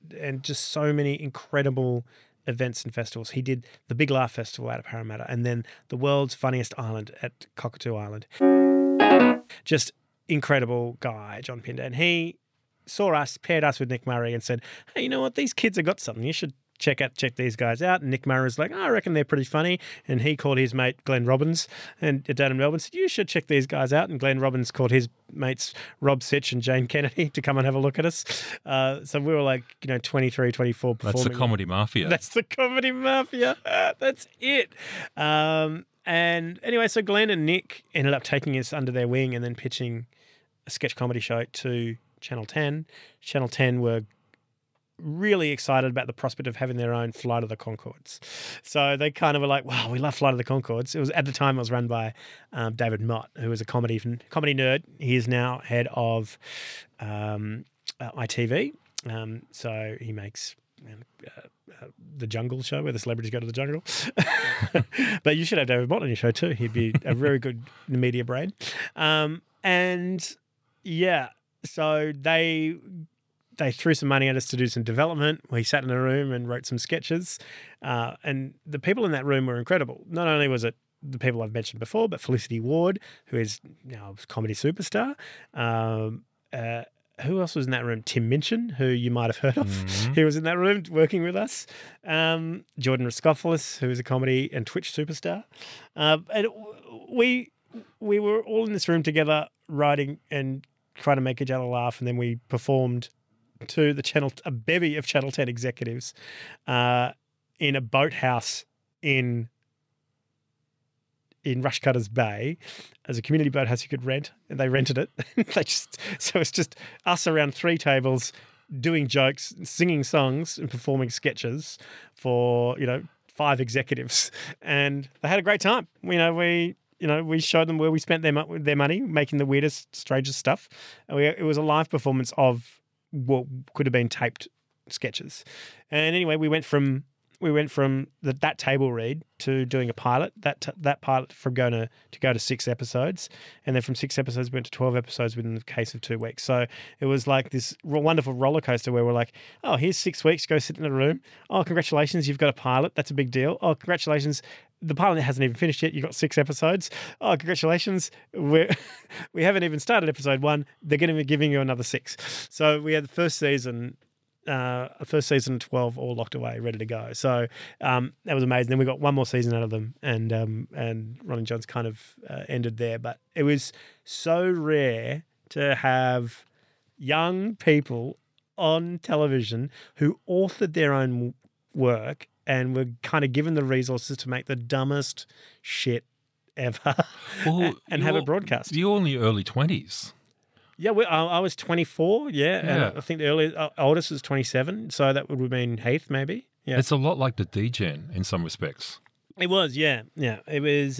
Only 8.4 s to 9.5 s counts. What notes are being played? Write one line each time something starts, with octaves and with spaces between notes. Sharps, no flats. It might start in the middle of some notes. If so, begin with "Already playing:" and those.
Already playing: C#4 F#4
D#4 G#4
C#4 F#4
B3 D#4